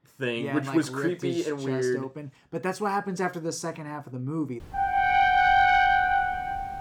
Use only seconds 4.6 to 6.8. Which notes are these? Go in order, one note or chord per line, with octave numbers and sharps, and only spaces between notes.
F#5 G5